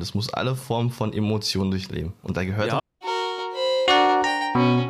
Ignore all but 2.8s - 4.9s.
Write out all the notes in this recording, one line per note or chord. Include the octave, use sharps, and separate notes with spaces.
F#4 A#4
C5 B5
D4 F#4 A#4 D5 F#5
G5 A#5
B2 C#4 F#4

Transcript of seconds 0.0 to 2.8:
Das muss alle Formen von Emotionen durchleben. Und da gehört Ja.